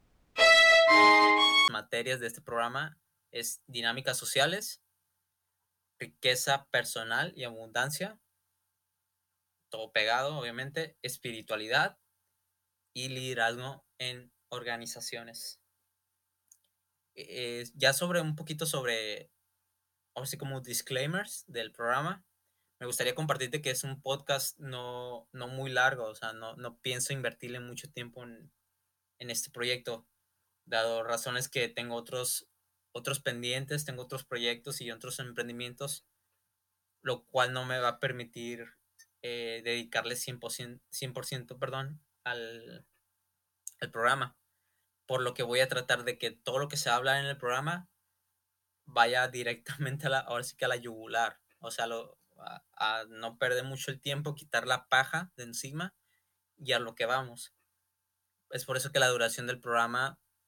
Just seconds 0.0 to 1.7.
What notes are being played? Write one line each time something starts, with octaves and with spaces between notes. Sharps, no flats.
E5
D#4 G#4 C6
C#6